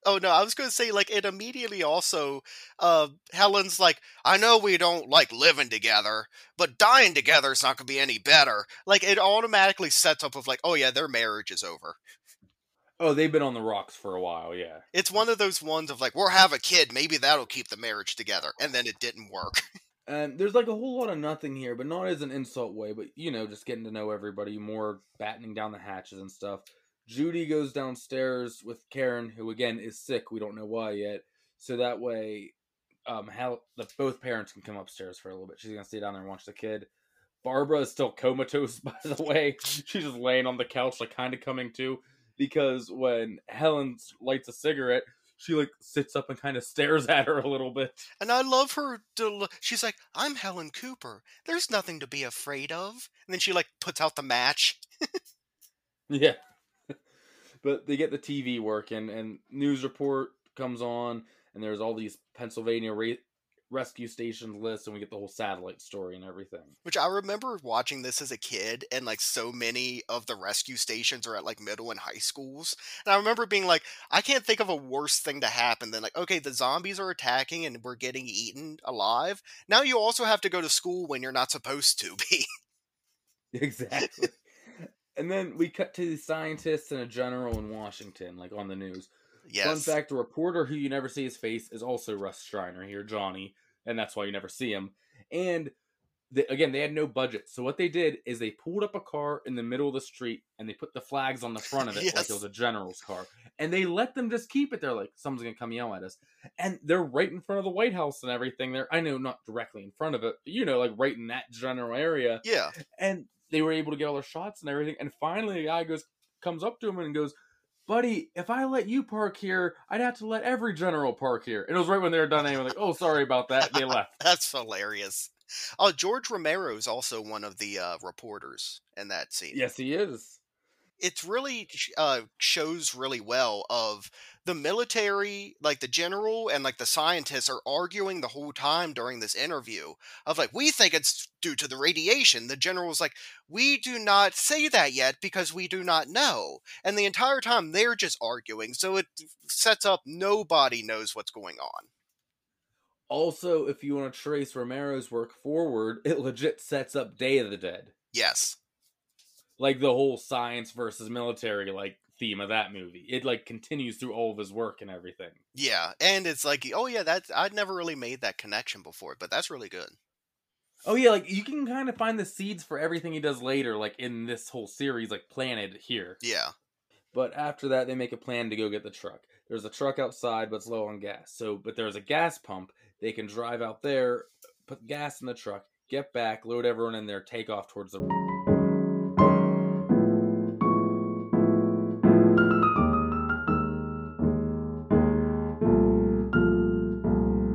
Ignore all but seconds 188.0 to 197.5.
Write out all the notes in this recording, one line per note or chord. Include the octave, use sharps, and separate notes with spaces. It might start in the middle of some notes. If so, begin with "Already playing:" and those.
Already playing: F#2 D#3 G#3 C#4
A#5
B5
F#2 D#3 G#3 C#4
F#2 D#3 G#3 C#4 C6
A2 F3 G#3 B3 E4
A2 F3 G#3 B3 E4 C#6
A2 F3 G#3 B3 E4
A2 F3 G#3 B3 E4
F6
E6
D#6
D#2 D#3 G#3 D6
D#6
E6
F6
D#2 D#3 G#3 E6
D#2 D#3 G#3
D#2 D#3 G#3
C2 A#2 F3 A3
C2 A#2 F3 A3 F6
C2 A#2 F3 A3